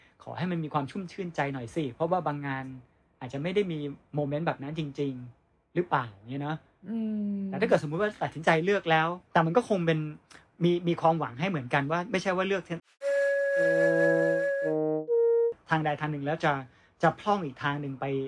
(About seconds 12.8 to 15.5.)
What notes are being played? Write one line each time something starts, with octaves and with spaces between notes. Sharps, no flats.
C#5
E3
D#3
A#4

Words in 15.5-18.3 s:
ทางใดทางหนึ่งแล้วจะจะพร่องอีกทางหนึ่งไป